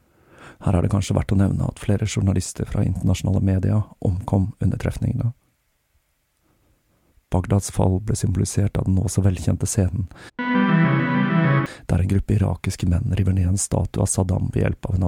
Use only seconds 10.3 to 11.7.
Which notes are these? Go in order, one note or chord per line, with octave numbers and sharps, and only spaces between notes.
B3
G3
E3
C#3
B3
G3
E3
C#3